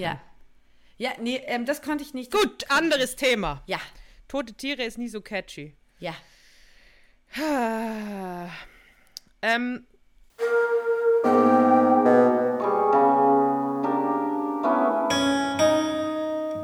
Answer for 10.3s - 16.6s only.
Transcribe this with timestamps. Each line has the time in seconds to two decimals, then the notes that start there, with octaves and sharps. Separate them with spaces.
10.40 A#4
11.24 G#2 A#3 B3 G5 D6
12.05 B2
12.60 G3 G#4 C#6
12.93 C#3 B3
13.83 A#3 D4 G4 A#4
14.63 A3 B3 C#4 E4
15.10 C#4
15.59 D#4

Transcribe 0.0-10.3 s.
Ja. Ja, nee, ähm, das konnte ich nicht. Gut, anderes Thema. Ja, Tote Tiere ist nie so catchy. ja. Ähm,